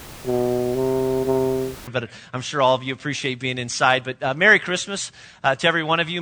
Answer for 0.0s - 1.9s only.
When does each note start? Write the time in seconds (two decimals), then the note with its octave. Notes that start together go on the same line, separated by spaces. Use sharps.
0.26 B2
0.75 C3
1.25 C3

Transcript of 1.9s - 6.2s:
But I'm sure all of you appreciate being inside. But uh, Merry Christmas uh, to every one of you.